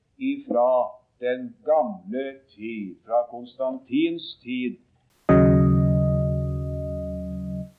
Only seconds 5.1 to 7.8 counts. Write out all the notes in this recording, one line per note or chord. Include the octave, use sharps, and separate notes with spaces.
D#2 C#3 F#3 D#5